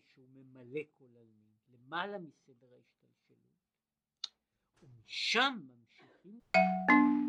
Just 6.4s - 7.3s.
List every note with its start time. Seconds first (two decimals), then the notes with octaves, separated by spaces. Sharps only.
6.54 F#3 E5 F#5
6.89 B3 D4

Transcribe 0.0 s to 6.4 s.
שהוא ממלא כל עלמין למעלה מסדר ההשתלשלות. ומשם ממשיכים